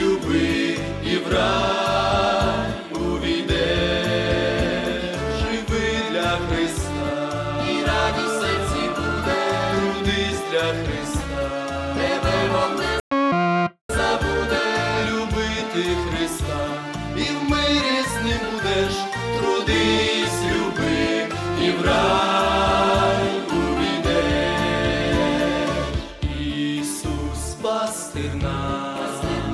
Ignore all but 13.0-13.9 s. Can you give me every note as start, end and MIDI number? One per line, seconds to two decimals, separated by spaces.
13.11 13.31 61
13.32 13.66 53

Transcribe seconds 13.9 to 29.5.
забуде, любити Христа, і в мирі з ним будеш, трудись, люби, і в рай